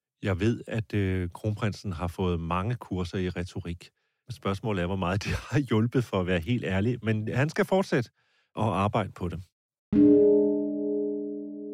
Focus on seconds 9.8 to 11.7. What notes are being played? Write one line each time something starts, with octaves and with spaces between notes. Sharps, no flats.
G#3 D4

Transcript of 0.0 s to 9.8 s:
Jeg ved, at øh, kronprinsen har fået mange kurser i retorik. Spørgsmålet er, hvor meget det har hjulpet for at være helt ærlig. Men han skal fortsætte at arbejde på det.